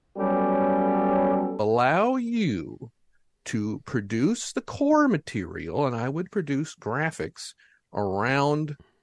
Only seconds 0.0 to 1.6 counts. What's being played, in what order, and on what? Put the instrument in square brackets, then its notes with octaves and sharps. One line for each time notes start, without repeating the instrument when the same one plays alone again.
[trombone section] F#3 G3 B3 C#4 G4 A4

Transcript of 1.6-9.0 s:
allow you to produce the core material, and I would produce graphics around